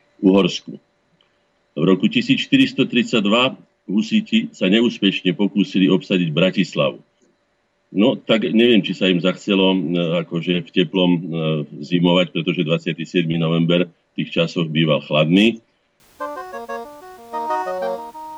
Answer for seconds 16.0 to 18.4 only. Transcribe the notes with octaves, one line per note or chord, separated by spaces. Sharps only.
D4 C5
F#4 C5
A#3 C#5
A#3 C#5
D4
F#4
A#3
D#4 D#5
F#4 D#5
F#3 D#5
A#3 G5
D#4
D#4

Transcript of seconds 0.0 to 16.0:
v Uhorsku. V roku 1432 husíti sa neúspešne pokúsili obsadiť Bratislavu. No, tak neviem, či sa im zachcelo akože v teplom zimovať, pretože 27. november v tých časoch býval chladný.